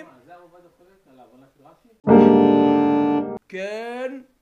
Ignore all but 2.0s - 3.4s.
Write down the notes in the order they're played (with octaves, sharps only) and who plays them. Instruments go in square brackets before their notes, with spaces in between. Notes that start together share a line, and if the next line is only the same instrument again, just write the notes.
[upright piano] G#2 G3 A#3 [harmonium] D3 D4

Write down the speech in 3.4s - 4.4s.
כן,